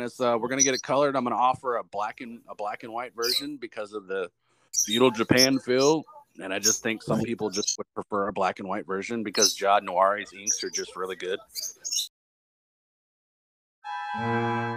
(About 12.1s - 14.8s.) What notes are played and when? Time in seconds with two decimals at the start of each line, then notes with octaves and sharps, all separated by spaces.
13.84 G#5 A5 B5 E6 G6
14.15 A#2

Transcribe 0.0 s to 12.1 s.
It's uh we're gonna get it colored. I'm gonna offer a black and a black and white version because of the feudal Japan feel. And I just think some people just would prefer a black and white version because Jad Noiri's inks are just really good.